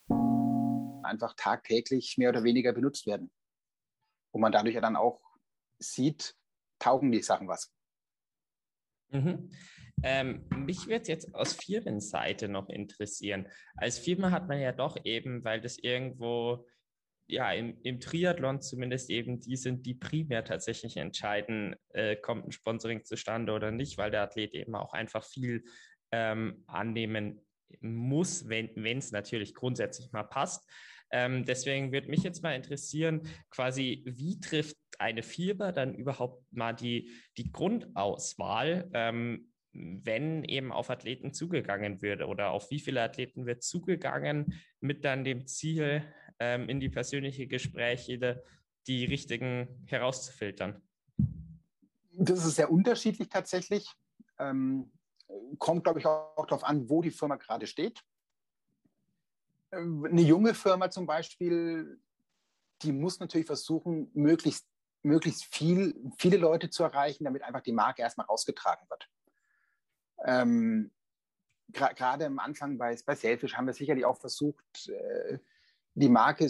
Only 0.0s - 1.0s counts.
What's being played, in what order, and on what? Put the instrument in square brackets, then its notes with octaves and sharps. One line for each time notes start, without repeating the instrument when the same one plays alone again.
[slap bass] B2 A#3 C#4